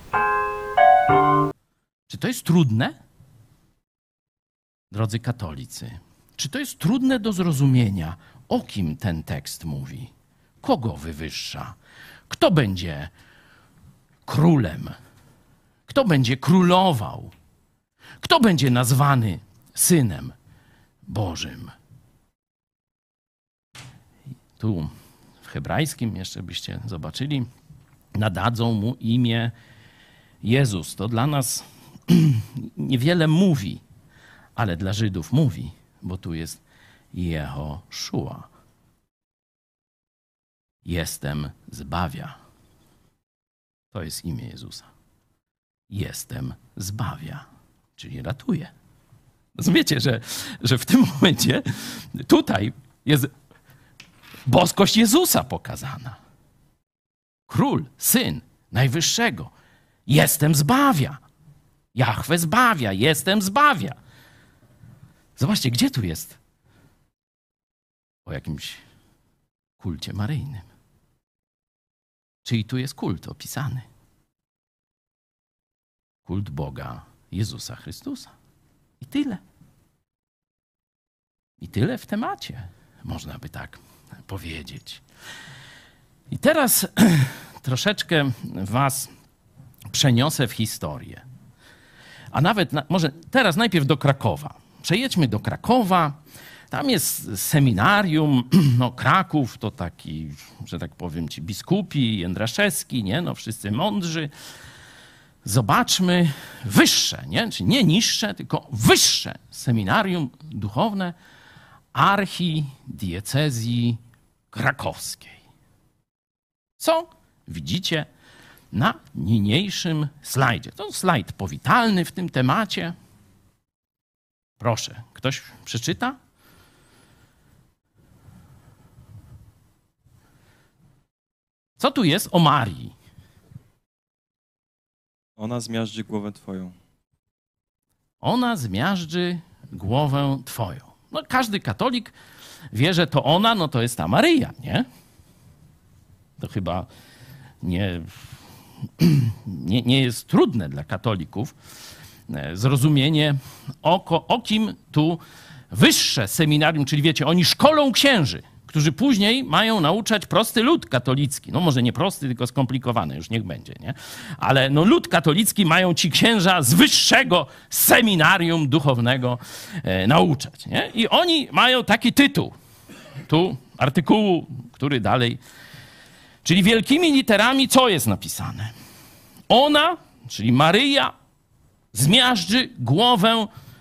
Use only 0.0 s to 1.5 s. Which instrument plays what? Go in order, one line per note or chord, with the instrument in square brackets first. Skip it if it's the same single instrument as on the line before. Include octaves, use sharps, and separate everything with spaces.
[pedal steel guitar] G#4 C5 [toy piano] B4 G#5
[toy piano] D5 F5 C6 [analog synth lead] F#5
[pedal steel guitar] D3 C6 [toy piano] E4 G4 B4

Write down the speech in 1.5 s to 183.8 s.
Czy to jest trudne? Drodzy katolicy, czy to jest trudne do zrozumienia? O kim ten tekst mówi? Kogo wywyższa? Kto będzie królem? Kto będzie królował? Kto będzie nazwany synem Bożym? Tu w hebrajskim, jeszcze byście zobaczyli, nadadzą mu imię Jezus. To dla nas niewiele mówi, ale dla Żydów mówi, bo tu jest Jehoszua. Jestem zbawia. To jest imię Jezusa. Jestem zbawia, czyli ratuje. Rozumiecie, że, że w tym momencie tutaj jest boskość Jezusa pokazana. Król, syn Najwyższego. Jestem zbawia. Jahwe zbawia, jestem zbawia. Zobaczcie, gdzie tu jest o jakimś kulcie maryjnym. Czyli tu jest kult opisany. Kult Boga Jezusa Chrystusa. I tyle. I tyle w temacie, można by tak powiedzieć. I teraz troszeczkę Was przeniosę w historię. A nawet, na, może teraz najpierw do Krakowa. Przejedźmy do Krakowa tam jest seminarium, no Kraków to taki, że tak powiem ci biskupi, Jędraszewski, nie, no wszyscy mądrzy. zobaczmy wyższe, nie? Czyli nie niższe, tylko wyższe seminarium duchowne archidiecezji krakowskiej. Co widzicie na niniejszym slajdzie? To slajd powitalny w tym temacie. Proszę, ktoś przeczyta? Co tu jest o Marii? Ona zmiażdży głowę twoją. Ona zmiażdży głowę twoją. No, każdy katolik wie, że to ona, no to jest ta Maryja, nie? To chyba nie, nie, nie jest trudne dla katolików e, zrozumienie, o, o kim tu wyższe seminarium, czyli wiecie, oni szkolą księży, którzy później mają nauczać prosty lud katolicki. No może nie prosty, tylko skomplikowany, już niech będzie, nie? Ale no lud katolicki mają ci księża z wyższego seminarium duchownego e, nauczać, nie? I oni mają taki tytuł, tu artykułu, który dalej Czyli wielkimi literami co jest napisane? Ona, czyli Maryja, zmiażdży głowę,